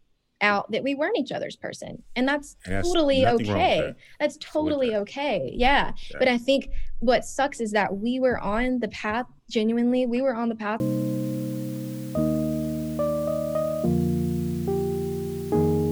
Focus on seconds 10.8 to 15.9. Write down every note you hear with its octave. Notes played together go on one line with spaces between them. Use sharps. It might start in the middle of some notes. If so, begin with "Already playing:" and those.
Already playing: C3 G3 A#3 D#4 C5
D#2 D#3 A#3 D#4 D#5
D5
D#5
D#5
F2 D3 F3 A#3 F4
G4
F2 D#3 A#3 D#4 G#4